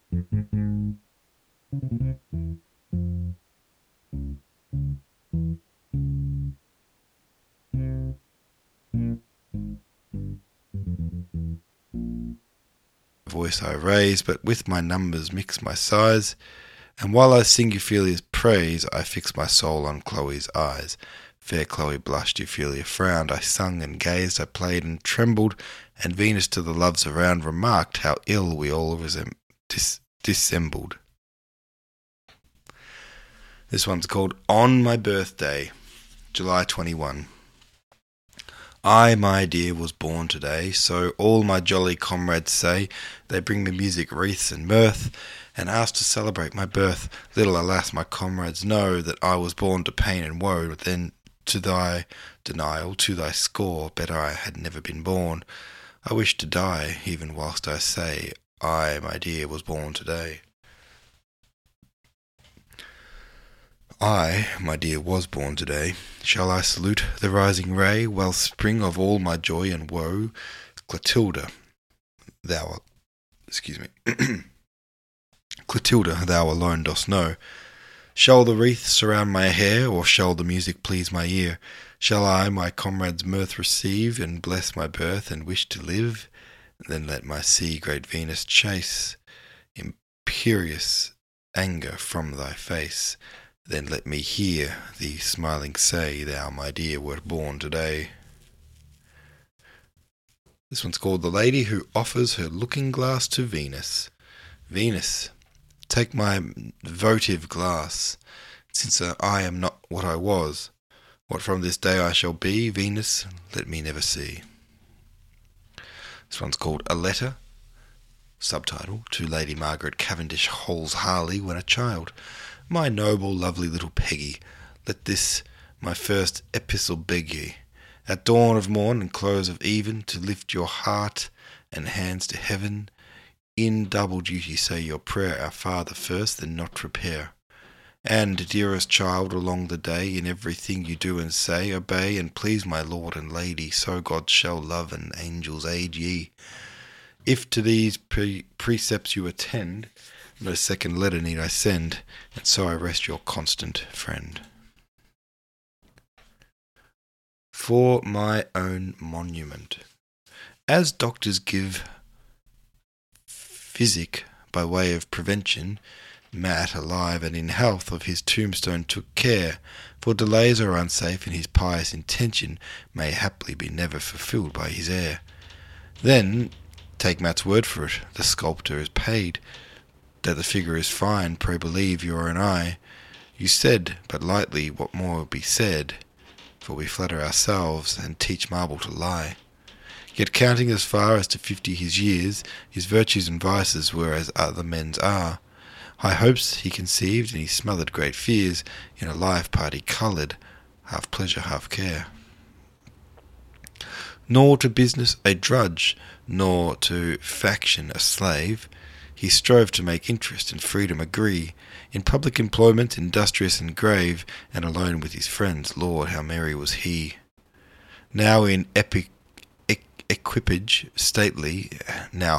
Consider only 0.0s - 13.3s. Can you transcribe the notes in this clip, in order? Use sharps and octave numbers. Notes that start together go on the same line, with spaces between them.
F2
G#1 G#2
G#1 G#2
C#3
C3
A#2
C2 C3
E2 E3
F2 F3
C#2 C#3
C#2 C#3
E2 E3
C#2 C#3
C2 C3
A#1 A#2
G#1 G#2
G1 G2
G2
F2
E2
F2
E2
A#1 A#2